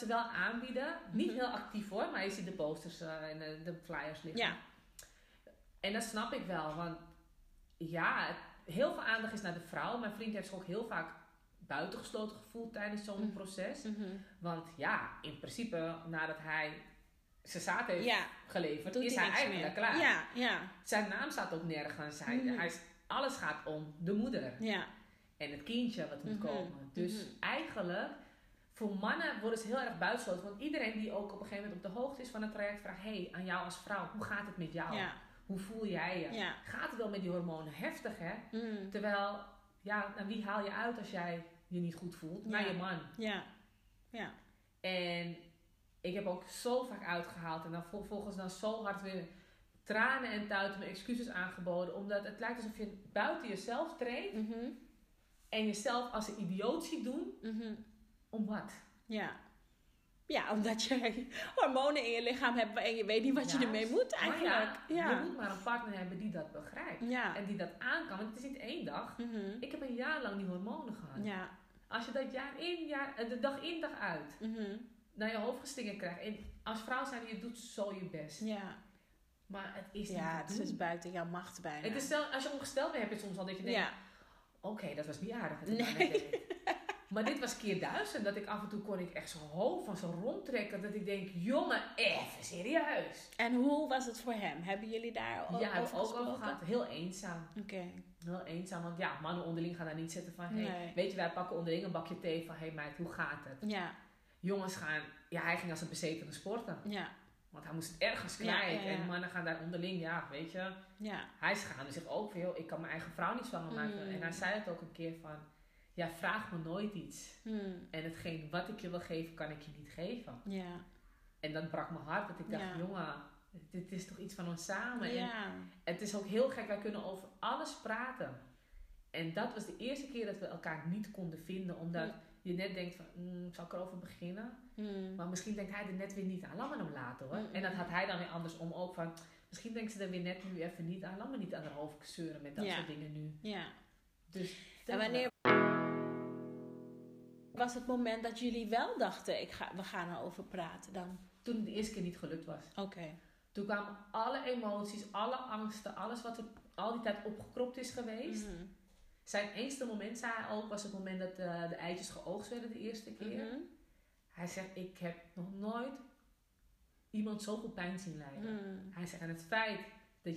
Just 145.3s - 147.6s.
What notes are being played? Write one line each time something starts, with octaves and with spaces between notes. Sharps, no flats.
B2 E3 G#3